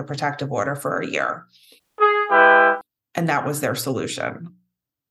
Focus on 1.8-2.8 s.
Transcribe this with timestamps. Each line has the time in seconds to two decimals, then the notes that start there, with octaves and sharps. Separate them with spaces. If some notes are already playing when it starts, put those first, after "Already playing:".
1.99 G#4
2.30 G#3 E4 G4 B4